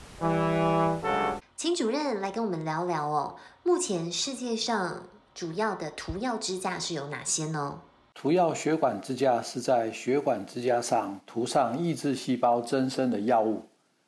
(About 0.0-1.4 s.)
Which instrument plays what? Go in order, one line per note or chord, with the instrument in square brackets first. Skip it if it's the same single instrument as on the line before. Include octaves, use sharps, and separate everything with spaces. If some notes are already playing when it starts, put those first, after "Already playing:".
[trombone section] E3 G3
C#2 G2 F#3 A4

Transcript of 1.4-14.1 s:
请主任来跟我们聊聊哦。目前世界上主要的涂药支架是有哪些呢？涂药血管支架是在血管支架上涂上抑制细胞增生的药物，